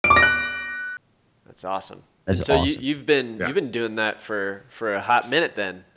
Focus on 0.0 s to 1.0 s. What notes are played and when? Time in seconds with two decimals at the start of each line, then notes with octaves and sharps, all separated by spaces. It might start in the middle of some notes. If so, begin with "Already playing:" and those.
0.04 D7
0.10 D6
0.16 A#6
0.23 F#6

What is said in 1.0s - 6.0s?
That's awesome. That's so awesome. you, you've been Yeah. you've been doing that for for a hot minute then.